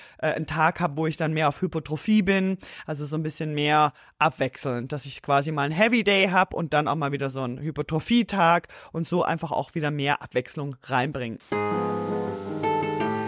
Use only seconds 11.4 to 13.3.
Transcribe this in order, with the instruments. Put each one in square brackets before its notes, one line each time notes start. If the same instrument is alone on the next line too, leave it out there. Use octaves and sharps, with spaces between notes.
[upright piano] G#2 [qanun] G#4
[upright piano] F3 G#3 B3
G#2
F3 G#3 B3
G2
D#3 G#3
[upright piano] G2 [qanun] A4
[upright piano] D#3 G#3 [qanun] A4
[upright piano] A2 [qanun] G4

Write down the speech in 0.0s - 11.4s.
äh, einen Tag habe, wo ich dann mehr auf Hypertrophie bin, also so ein bisschen mehr abwechselnd, dass ich quasi mal einen Heavy Day habe und dann auch mal wieder so einen Hypertrophie-Tag und so einfach auch wieder mehr Abwechslung reinbringen.